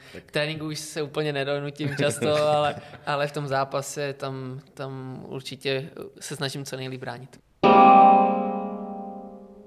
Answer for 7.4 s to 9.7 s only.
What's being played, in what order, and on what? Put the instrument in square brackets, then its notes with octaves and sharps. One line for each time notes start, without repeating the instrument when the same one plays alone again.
[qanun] G3 G#3 A#3 C4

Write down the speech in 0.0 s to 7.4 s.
Tak. Tréninku už se úplně nedonutím často, ale, ale v tom zápase tam, tam určitě se snažím co nejlíp bránit.